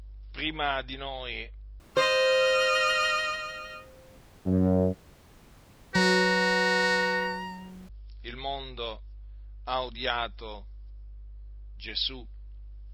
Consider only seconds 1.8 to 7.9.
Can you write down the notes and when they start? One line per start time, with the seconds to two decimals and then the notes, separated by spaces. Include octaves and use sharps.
1.97 C5 D#5 F6
4.46 F#2
5.95 F#3 F#4 B4 A#5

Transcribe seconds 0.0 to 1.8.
prima di noi